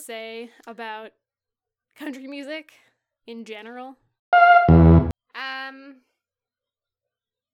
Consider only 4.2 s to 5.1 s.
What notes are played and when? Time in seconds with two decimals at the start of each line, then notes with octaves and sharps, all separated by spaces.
4.33 F5
4.69 E2